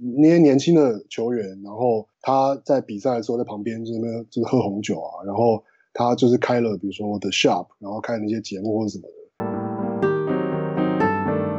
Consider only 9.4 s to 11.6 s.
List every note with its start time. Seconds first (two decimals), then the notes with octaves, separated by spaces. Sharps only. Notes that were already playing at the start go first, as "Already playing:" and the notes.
Already playing: A2 G3 A#3 A4
9.53 A2
9.79 G3 A#3
10.02 D#3 G4
10.27 F#3 C4 D#4
10.52 D#3
10.76 F#3 C4 D#4
11.00 G2 A4
11.26 D#3 A3 D4